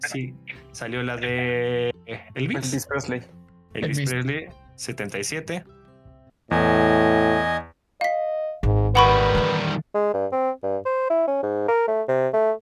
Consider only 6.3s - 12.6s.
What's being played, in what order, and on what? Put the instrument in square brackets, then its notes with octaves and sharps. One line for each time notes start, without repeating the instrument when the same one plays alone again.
[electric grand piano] E2 [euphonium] A2 [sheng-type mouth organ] D#5 G#5
[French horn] D#5 [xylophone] F5 B6
[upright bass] G#1 [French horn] G#2
[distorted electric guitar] D#3 G3 [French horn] B4 [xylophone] F#5 B5 C#6
[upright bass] E3 A#3
[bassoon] G#3
G2
C4
G2
C5
E4
C#4
G#2
A#4
A3
C3
A3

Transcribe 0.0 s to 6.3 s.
sí salió la de Elvis. Elvis Presley. Elvis, Presley, 77.